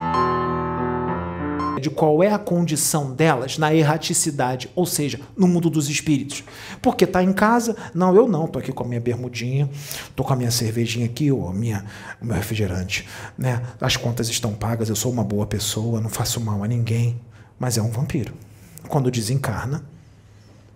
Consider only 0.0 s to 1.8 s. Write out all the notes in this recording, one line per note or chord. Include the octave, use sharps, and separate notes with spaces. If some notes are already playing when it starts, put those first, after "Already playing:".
Already playing: E2 A5
B2 C6
E2
B2
F2
D3
C6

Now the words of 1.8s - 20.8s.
de qual é a condição delas na erraticidade, ou seja, no mundo dos espíritos. Porque tá em casa, não, eu não, tô aqui com a minha bermudinha, tô com a minha cervejinha aqui, ou a minha, o meu refrigerante, né? As contas estão pagas, eu sou uma boa pessoa, não faço mal a ninguém, mas é um vampiro. Quando desencarna,